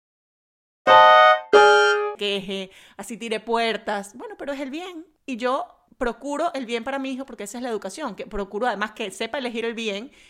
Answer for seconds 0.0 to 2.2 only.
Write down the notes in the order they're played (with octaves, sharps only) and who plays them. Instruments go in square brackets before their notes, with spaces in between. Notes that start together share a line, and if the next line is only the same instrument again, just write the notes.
[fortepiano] C5 A5 [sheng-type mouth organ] D#5 F#5
[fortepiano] G#4 D5 [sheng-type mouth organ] F6 G6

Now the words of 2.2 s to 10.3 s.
queje, así tire puertas. Bueno, pero es el bien. Y yo procuro el bien para mi hijo porque esa es la educación, que procuro además que sepa elegir el bien